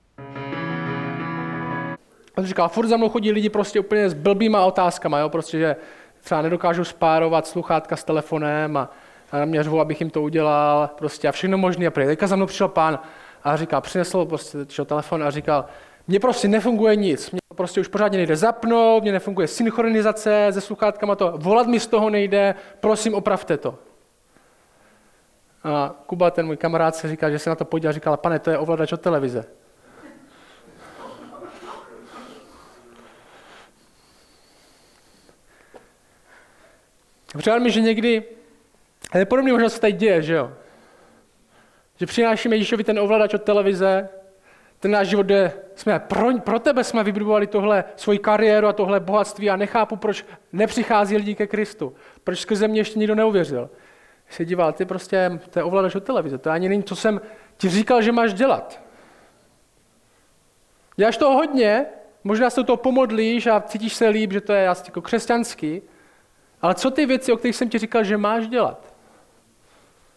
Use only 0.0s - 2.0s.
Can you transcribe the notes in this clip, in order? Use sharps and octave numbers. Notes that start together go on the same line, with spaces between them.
C#3
C#3
E3
B3
C#3
C#3
E3
B3
C#3 C#5
B4
C#3 C#4 C#5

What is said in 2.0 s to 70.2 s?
a říkal, furt za mnou chodí lidi prostě úplně s blbýma otázkama, jo, prostě, že třeba nedokážu spárovat sluchátka s telefonem a, a na mě řvou, abych jim to udělal, prostě a všechno možné. A teďka za mnou přišel pán a říkal, přinesl prostě telefon a říkal, mně prostě nefunguje nic, mě prostě už pořádně nejde zapnout, mně nefunguje synchronizace se sluchátkama, to volat mi z toho nejde, prosím opravte to. A Kuba, ten můj kamarád, se říkal, že se na to podíval říkal, pane, to je ovladač od televize. Přijde mi, že někdy, je podobně možná se tady děje, že jo? Že přinášíme Ježíšovi ten ovladač od televize, ten náš život jde, jsme, pro, pro tebe jsme vybudovali tohle, svoji kariéru a tohle bohatství a nechápu, proč nepřichází lidi ke Kristu. Proč skrze mě ještě nikdo neuvěřil. Se díval, ty prostě, to je ovladač od televize, to ani není, co jsem ti říkal, že máš dělat. Děláš toho hodně, možná se to pomodlíš a cítíš se líp, že to je asi jako křesťanský, ale co ty věci, o kterých jsem ti říkal, že máš dělat?